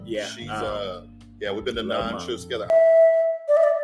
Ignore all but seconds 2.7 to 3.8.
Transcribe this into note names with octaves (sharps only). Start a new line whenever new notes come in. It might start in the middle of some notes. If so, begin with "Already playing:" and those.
Already playing: E5
D5
E5
D5